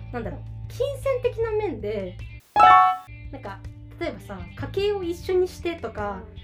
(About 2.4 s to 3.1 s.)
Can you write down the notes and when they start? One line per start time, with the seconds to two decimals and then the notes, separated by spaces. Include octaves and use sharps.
2.56 G#5
2.60 E6
2.63 F#5
2.67 A6
2.70 C#6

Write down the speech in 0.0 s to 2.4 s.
なんだろう金銭的な面で